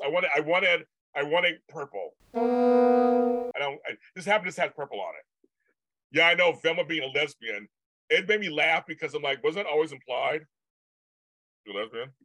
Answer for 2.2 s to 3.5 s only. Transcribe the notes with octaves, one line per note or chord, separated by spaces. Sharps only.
A#3 B3